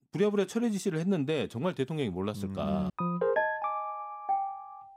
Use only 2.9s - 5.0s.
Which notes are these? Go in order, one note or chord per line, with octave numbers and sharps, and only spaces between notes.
F3 B5 D#6
G#4 A#4 C5
D#5 A5 G#6
G#5 D6
G5